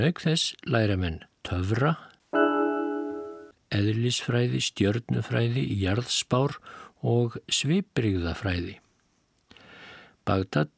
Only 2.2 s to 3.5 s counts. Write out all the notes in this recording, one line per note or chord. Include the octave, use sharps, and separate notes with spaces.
D4 E4 G#4 E6 F#6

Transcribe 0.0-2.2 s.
auk þess læra menn töfra,